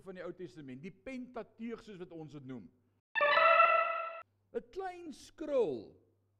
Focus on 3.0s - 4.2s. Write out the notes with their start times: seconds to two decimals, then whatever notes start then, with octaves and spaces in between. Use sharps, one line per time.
3.15 A5
3.21 D5
3.26 A5
3.31 B5
3.37 E5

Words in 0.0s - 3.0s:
van die Ou Testament, die Pentateug soos wat ons dit noem.